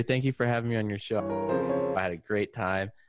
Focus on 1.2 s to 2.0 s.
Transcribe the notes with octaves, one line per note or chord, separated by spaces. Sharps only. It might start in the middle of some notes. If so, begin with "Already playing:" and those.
Already playing: G2 E3 C#5
A#4
F2 C#3 F3 C5
C#5